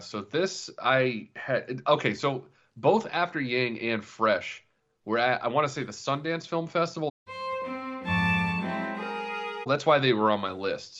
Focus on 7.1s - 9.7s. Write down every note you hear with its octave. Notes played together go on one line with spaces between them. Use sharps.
C5
C4
F2 G#2 A5 C#6 D6
F#3 G#3 C4 E4
G#4 A#4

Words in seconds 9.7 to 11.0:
That's why they were on my list.